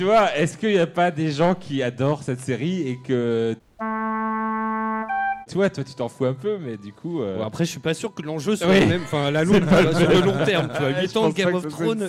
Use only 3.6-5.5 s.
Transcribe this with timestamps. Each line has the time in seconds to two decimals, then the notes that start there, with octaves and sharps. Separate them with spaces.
3.80 A3
5.09 G5